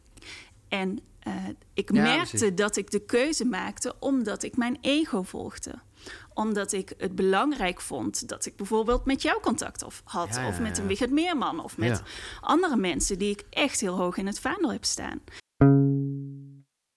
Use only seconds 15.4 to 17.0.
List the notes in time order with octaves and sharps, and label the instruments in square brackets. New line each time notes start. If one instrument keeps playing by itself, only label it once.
[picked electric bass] C#3